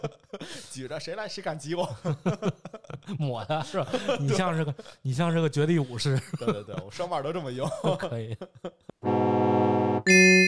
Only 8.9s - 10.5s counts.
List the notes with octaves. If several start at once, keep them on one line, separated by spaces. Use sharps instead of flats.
G#2 B2
F#3 A6 C7 D#7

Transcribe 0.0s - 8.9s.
举着，谁来谁敢挤我？抹的是吧？你像是个你像是个绝地武士，对对对，我双板都这么用。可以。